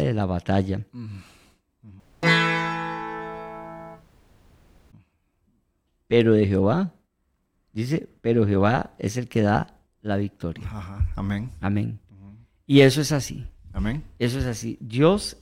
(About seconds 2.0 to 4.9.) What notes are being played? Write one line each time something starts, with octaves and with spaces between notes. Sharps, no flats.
E3 A3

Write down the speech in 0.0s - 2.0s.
de la batalla